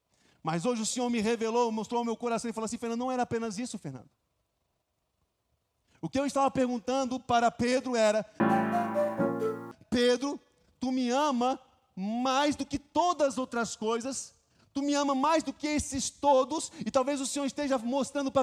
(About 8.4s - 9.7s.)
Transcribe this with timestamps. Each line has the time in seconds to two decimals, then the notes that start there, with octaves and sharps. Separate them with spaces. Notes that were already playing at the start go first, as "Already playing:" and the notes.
Already playing: A2 E3 G3 C#4 F4
8.50 G5
8.72 F5
8.95 D5
9.18 A#2 F3 C#4 F4 A#4 C#5
9.40 A4